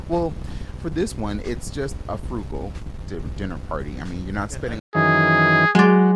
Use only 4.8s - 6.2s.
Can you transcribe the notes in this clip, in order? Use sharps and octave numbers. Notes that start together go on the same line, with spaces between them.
F#2 D#3 E3 G#4
F#3 G#3 F#4 D5